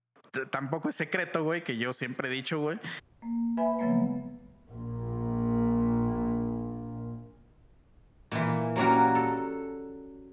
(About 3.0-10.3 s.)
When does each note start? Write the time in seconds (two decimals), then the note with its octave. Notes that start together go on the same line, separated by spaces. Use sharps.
3.22 A#3
3.57 B4 E5 G#5 B5
3.79 C#3 F3 F#3 G#3 A#3 B3
3.91 B3
4.71 A#1 A#2
8.31 A#2 E3
8.76 F#3 G3 A#3 C#4 F#4
9.15 A4